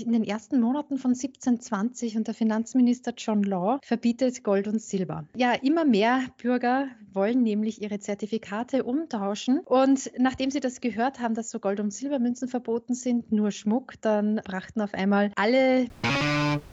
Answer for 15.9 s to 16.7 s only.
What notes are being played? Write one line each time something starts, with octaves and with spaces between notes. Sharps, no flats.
A#2
C#3
C#4
D3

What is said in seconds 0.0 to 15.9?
in den ersten Monaten von 1720 und der Finanzminister John Law verbietet Gold und Silber. Ja, immer mehr Bürger wollen nämlich ihre Zertifikate umtauschen. Und nachdem sie das gehört haben, dass so Gold- und Silbermünzen verboten sind, nur Schmuck, dann brachten auf einmal alle